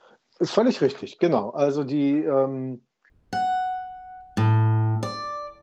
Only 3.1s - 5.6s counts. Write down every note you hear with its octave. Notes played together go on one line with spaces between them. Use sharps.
F#5
A2
D5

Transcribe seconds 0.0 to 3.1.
Völlig richtig, genau. Also die, ähm,